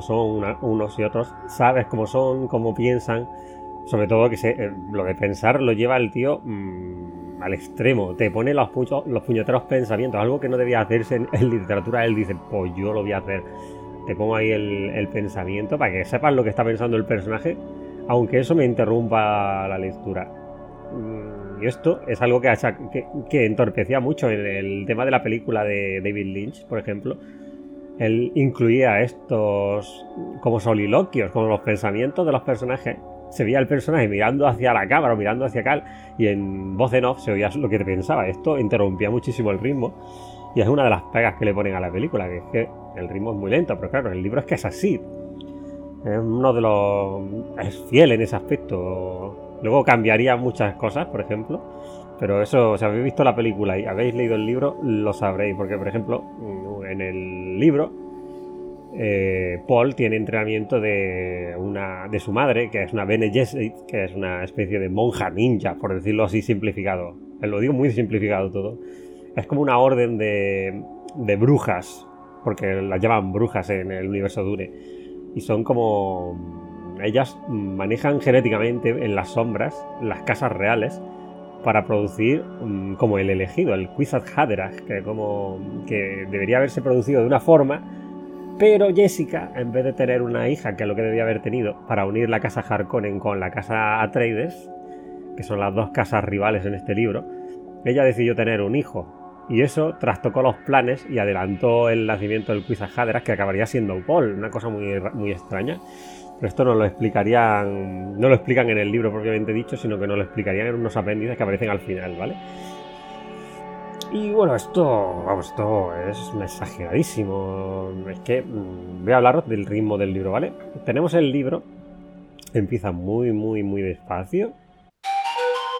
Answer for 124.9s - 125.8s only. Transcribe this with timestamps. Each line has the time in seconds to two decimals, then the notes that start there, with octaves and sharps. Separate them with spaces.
125.04 G5
125.24 A#5
125.37 B4
125.54 C6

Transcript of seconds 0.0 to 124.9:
son unos y otros, sabes cómo son, cómo piensan, sobre todo que eh, lo de pensar lo lleva el tío mm, al extremo, te pone los, los puñeteros pensamientos, algo que no debía hacerse en, literatura, él dice, pues yo lo voy a hacer, te pongo ahí el, pensamiento para que sepas lo que está pensando el personaje, aunque eso me interrumpa la lectura. Mm, y esto es algo que, entorpecía mucho en el tema de la película de David Lynch, por ejemplo, él incluía estos como soliloquios, como los pensamientos de los personajes. Se veía el personaje mirando hacia la cámara o mirando hacia acá y en voz en off se oía lo que pensaba. Esto interrumpía muchísimo el ritmo y es una de las pegas que le ponen a la película, que es que el ritmo es muy lento, pero claro, el libro es que es así. Es uno de los... es fiel en ese aspecto. Luego cambiaría muchas cosas, por ejemplo, pero eso, si habéis visto la película y habéis leído el libro, lo sabréis, porque por ejemplo, en el libro, eh, Paul tiene entrenamiento de, una, de su madre, que es una Bene que es una especie de monja ninja, por decirlo así simplificado. Lo digo muy simplificado todo. Es como una orden de, de brujas, porque las llaman brujas en el universo Dune. Y son como... Ellas manejan genéticamente en las sombras las casas reales para producir mm, como el elegido, el Quizat Haderach, que, como, que debería haberse producido de una forma, pero Jessica, en vez de tener una hija, que es lo que debía haber tenido, para unir la casa Harkonnen con la casa Atreides, que son las dos casas rivales en este libro, ella decidió tener un hijo. Y eso trastocó los planes y adelantó el nacimiento del Quizat Haderach, que acabaría siendo Paul, una cosa muy, muy extraña esto no lo explicarían, no lo explican en el libro propiamente dicho, sino que nos lo explicarían en unos apéndices que aparecen al final, ¿vale? Y bueno, esto, vamos, esto es exageradísimo. Es que mm, voy a hablaros del ritmo del libro, ¿vale? Tenemos el libro, empieza muy, muy, muy despacio,